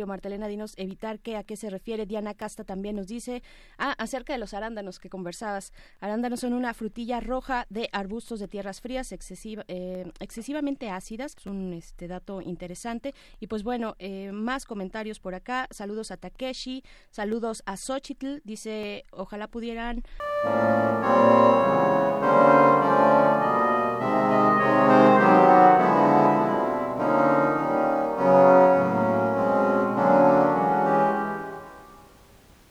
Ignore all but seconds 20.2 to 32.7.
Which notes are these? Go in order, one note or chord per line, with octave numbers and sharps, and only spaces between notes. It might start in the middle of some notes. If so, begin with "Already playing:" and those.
Already playing: D5
A2 F3 A#3 C#4
A#2 G3 C4 C#5
C#3 E3 G#3 B3
D3 G3 A#3 C#4 C5
D3 F3 A3 C#4 D5
B2 G3 A#3 D#5
C3 D#3 G#3 C4 E5
D#5
C3 D#3 G#3 C4 C#5
C5
D#3 F#3 B3 G4
F#4
D3 F3 G#3 B3 E4
B2 G3 C4
D3 F3 A#3 C#4 D#4
D#3 G3 A#3 C#4
C#3 F#3 B3 C#4
C#4
A2 F#3 A#3
B2 G#3 C4
D3 F#3 A#3 C#4 D4
D4
E3 G#3 C#4 F#4
G4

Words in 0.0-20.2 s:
Martelena dinos evitar que a qué se refiere. Diana Casta también nos dice ah, acerca de los arándanos que conversabas. Arándanos son una frutilla roja de arbustos de tierras frías excesiva, eh, excesivamente ácidas es un este dato interesante. Y pues bueno más comentarios por acá. Saludos a Takeshi saludos a Xochitl. Dice ojalá pudieran